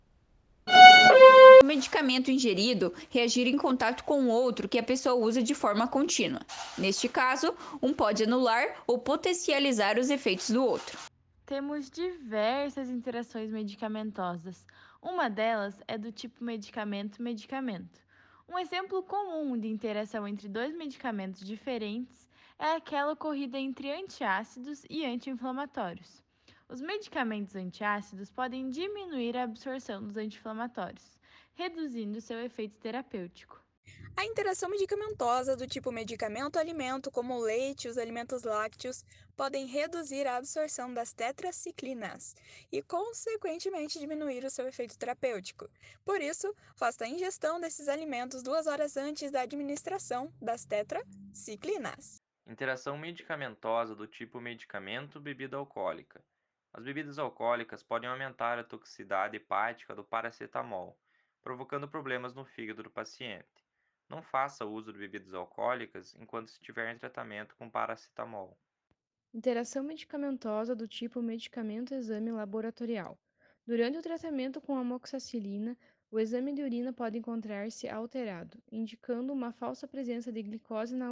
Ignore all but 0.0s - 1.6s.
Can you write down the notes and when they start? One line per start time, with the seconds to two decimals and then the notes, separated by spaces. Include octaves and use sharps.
0.73 F#5
1.14 C5